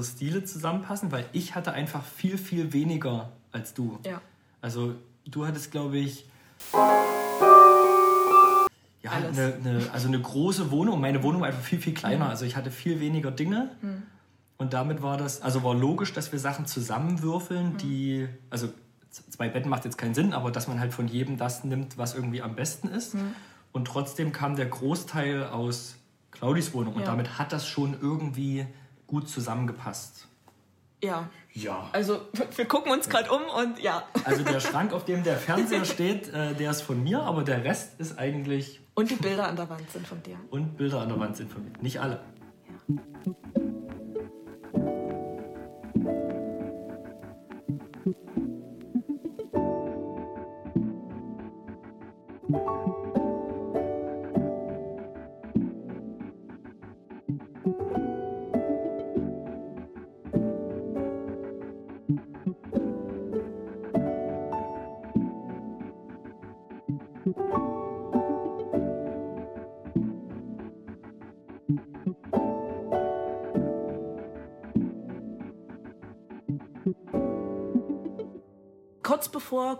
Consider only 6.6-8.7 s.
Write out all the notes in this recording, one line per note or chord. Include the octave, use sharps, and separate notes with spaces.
G#3 C4 G#4 B5
C#5 F5
F#4 G4 D5 D#5
C#6
D6 E6
D#6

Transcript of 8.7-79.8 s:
ja, eine, eine, also eine große Wohnung. Meine Wohnung war einfach viel, viel kleiner. Also ich hatte viel weniger Dinge. Und damit war das, also war logisch, dass wir Sachen zusammenwürfeln, die, also zwei Betten macht jetzt keinen Sinn, aber dass man halt von jedem das nimmt, was irgendwie am besten ist. Und trotzdem kam der Großteil aus Claudis Wohnung und Ja. damit hat das schon irgendwie gut zusammengepasst. ja. Ja. Also wir gucken uns gerade um und ja. Also der Schrank, auf dem der Fernseher steht, äh, der ist von mir, aber der Rest ist eigentlich Und die Bilder an der Wand sind von dir. und Bilder an der Wand sind von mir. Nicht alle. kurz bevor